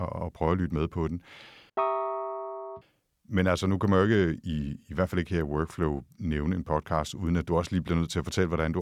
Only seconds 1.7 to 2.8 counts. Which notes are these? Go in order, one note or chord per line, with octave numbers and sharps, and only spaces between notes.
G4 E5 A#5 C#6 D#6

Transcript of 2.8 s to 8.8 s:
Men altså, nu kan man jo ikke, i, i hvert fald ikke her i Workflow, nævne en podcast, uden at du også lige bliver nødt til at fortælle, hvordan du